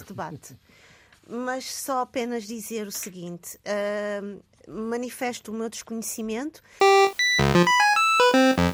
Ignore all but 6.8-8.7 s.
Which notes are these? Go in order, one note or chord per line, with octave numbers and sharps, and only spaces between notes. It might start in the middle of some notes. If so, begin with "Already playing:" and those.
G4
B6
C#2
F3
B5
G#5
E6
B4
C4
F2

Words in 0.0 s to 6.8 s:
debate. Mas só apenas dizer o seguinte: uh, manifesto o meu desconhecimento